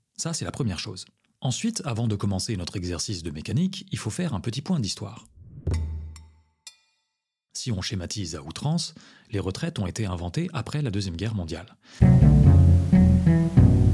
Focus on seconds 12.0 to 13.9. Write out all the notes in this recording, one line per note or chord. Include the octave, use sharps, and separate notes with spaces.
D1 C3 F#3
B1 D3 A3
F2 C#3
E1 F#3
E3
A1 F#2 B2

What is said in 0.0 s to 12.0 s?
Ça, c'est la première chose. Ensuite, avant de commencer notre exercice de mécanique, il faut faire un petit point d'histoire. Si on schématise à outrance, les retraites ont été inventées après la Deuxième Guerre mondiale.